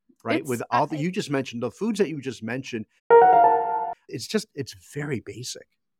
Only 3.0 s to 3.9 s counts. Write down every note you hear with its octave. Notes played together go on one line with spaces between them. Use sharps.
A#4
F#5
F5
A5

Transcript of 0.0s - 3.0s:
right? It's- With all the I- you just mentioned, the foods that you just mentioned,